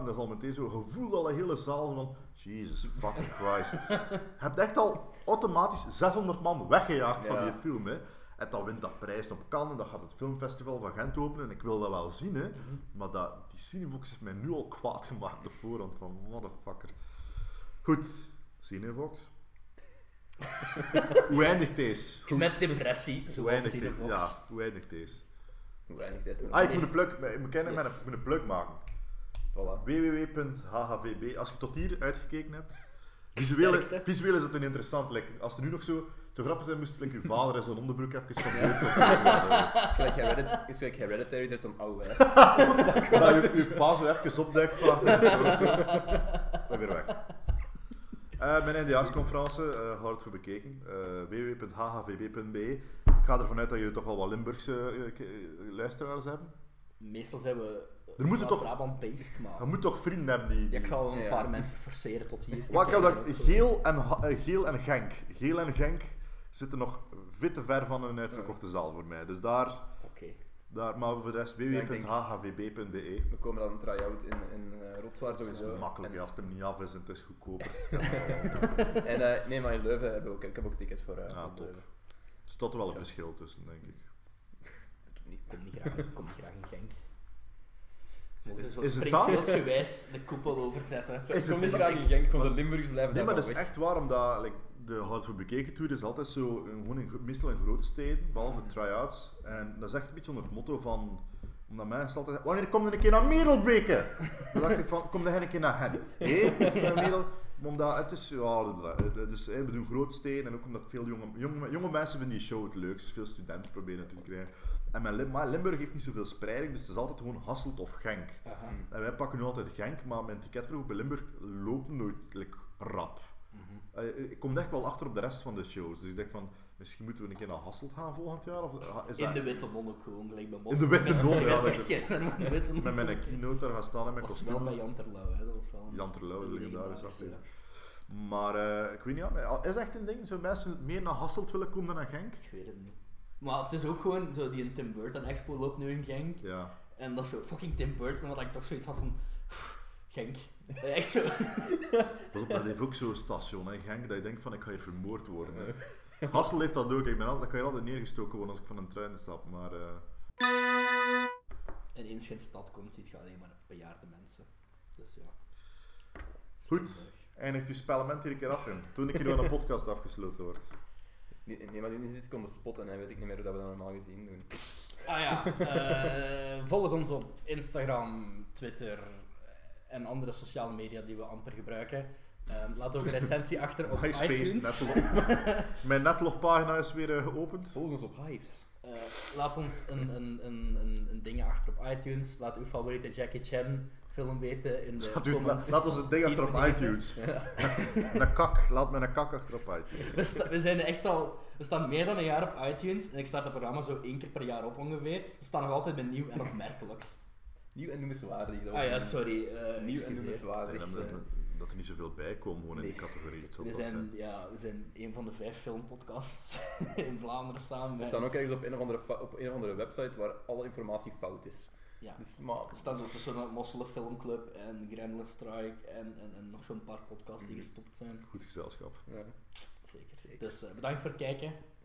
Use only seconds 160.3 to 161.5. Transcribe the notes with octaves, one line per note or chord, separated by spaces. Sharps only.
B3 B4 D#6 A6